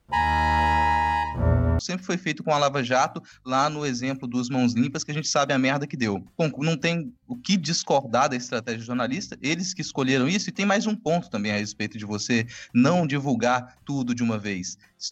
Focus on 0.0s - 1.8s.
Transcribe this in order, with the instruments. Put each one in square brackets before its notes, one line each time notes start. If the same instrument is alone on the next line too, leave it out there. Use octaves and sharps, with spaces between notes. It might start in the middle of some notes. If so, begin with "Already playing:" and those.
[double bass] D#2 [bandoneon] G#5 A#5 B5
[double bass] A#1 E2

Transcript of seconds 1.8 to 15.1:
sempre foi feito com a Lava Jato, lá no exemplo dos Mãos Limpas, que a gente sabe a merda que deu. Bom, não tem o que discordar da estratégia jornalista, eles que escolheram isso, e tem mais um ponto também a respeito de você não divulgar tudo de uma vez. Isso